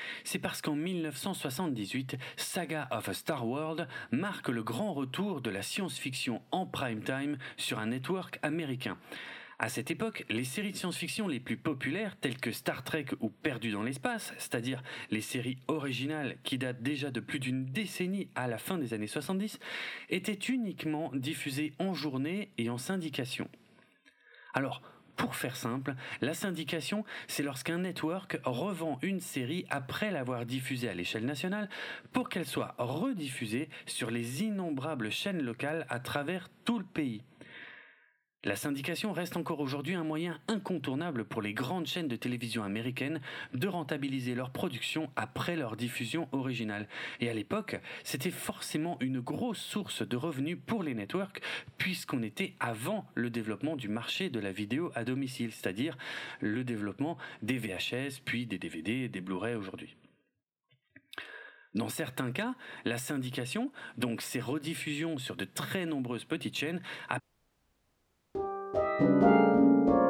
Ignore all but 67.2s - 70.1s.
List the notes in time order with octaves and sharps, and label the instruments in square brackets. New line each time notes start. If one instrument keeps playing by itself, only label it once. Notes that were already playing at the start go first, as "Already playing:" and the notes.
[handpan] G4
G4 D#5 E5
C#3 F#3 G3 D4 B4
G3 A3 G4 G#4 A#4 F5
A#3 C#4
C4 F4 A#4 C#5 D5